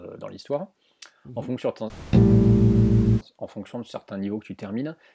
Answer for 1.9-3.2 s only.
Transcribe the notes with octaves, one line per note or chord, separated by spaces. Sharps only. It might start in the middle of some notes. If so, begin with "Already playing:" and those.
A#1 A2 E3 G3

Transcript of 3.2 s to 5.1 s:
en fonction de certains niveaux que tu termines,